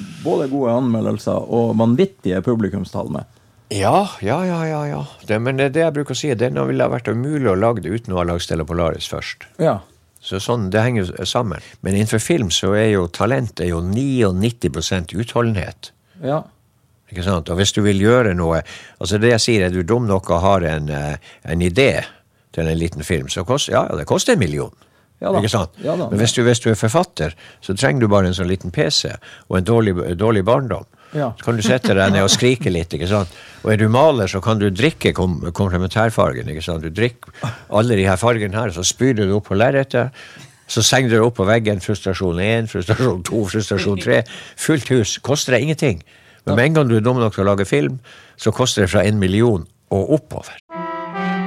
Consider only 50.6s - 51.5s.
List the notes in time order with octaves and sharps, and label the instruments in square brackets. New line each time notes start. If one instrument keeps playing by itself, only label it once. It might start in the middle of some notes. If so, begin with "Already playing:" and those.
[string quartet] F3 [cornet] E4
[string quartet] F#3 [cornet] G4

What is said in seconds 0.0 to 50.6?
både gode anmeldelser og vanvittige publikumstall med. Ja, ja, ja, ja. ja. Det, men det er det jeg bruker å si. Denne ville vært umulig å lage det uten å ha lagd Stella Polaris først. Ja. Så sånn, Det henger jo sammen. Men innenfor film så er jo talent er jo 99% utholdenhet. Ja. Ikke sant? Og hvis du vil gjøre noe altså Det jeg sier, er du dum nok og har en, eh, en idé til en liten film, så koster, ja, ja, det koster en million. Ja da. Ikke sant? Ja da. Men hvis du, hvis du er forfatter, så trenger du bare en sånn liten PC og en dårlig, dårlig barndom. Ja. Så kan du sette deg ned og skrike litt. ikke sant? Og er du maler, så kan du drikke kom komplementærfargen. ikke sant? Du drikker alle de her fargene her, så spyr du det opp på lerretet. Så senger du opp på veggen. Frustrasjon 1, frustrasjon 2, frustrasjon 3. Fullt hus. Koster deg ingenting. Men med en gang du er dum nok til å lage film, så koster det fra en million og oppover.